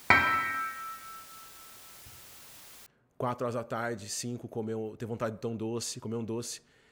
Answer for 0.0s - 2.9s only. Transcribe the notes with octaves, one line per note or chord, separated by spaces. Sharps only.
E6 G6 A#6 B6 C#7 D7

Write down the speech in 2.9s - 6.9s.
4 horas da tarde, 5, comer, ter vontade de tão doce, comer um doce.